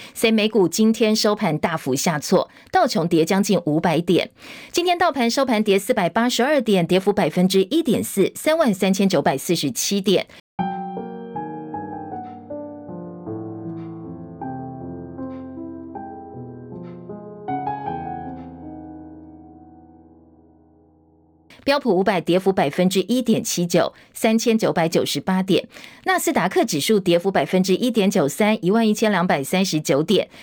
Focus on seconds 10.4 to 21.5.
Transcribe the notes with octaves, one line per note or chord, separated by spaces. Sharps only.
F#3 G5
A#3
D#3 G#5
G2 G#5
G5
A#3 F#5
D4
F3
A2
E3
F2
C3 G5
F2
C4
E4
G#3 G5
B2
F3
G#3
C#3 F#5
G#5
E2 G5
F#5
C4
D#4